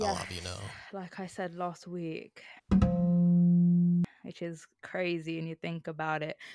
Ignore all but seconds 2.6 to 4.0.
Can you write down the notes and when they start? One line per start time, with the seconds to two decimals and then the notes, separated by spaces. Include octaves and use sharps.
2.71 F#3
2.82 F3